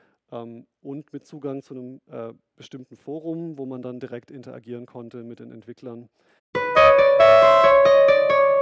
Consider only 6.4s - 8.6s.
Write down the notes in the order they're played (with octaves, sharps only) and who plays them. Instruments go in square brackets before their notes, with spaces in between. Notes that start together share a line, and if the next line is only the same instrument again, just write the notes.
[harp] B4
[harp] C#5 [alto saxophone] D#5
[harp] D5
[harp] C#5 [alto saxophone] E5
[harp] C5
C#5
D#5
D5
C#5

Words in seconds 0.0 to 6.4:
ähm, und mit Zugang zu einem äh, bestimmten Forum, wo man dann direkt interagieren konnte mit den Entwicklern